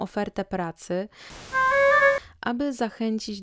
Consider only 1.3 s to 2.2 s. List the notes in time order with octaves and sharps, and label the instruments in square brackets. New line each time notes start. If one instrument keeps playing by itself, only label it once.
[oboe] C5
C#5
D5
C#5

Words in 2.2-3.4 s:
aby zachęcić